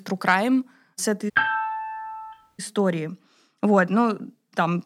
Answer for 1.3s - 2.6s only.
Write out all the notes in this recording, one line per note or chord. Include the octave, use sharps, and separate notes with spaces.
A5 E6 G6